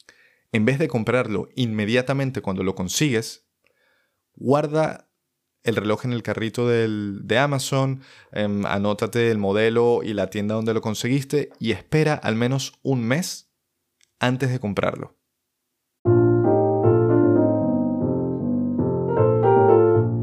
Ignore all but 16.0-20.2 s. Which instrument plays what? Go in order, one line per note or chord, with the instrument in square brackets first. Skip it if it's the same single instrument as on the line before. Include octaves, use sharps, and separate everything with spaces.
[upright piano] A#1 D4 F4
A2 D#4 G4
A#1 F4 A4
D4 F4
A2
C4 D#4
G1
F2 C3
G1
F2 C3
A#4
A#1 A4 C5
G4 A#4
A2
F4 A4
A#1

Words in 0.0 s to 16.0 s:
en vez de comprarlo inmediatamente cuando lo consigues, guarda el reloj en el carrito de Amazon, em, anótate el modelo y la tienda donde lo conseguiste y espera al menos un mes antes de comprarlo.